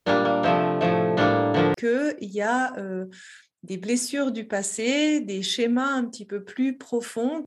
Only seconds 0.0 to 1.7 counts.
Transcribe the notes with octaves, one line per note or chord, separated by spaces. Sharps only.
A#2 G3 A#3 D4
A#3
C3 F3 A3 C4
A2 F3 A3
A2 G3 A#3 D4
D3 F3 A#3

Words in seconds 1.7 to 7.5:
qu'il y a des blessures du passé, des schémas un petit peu plus profonds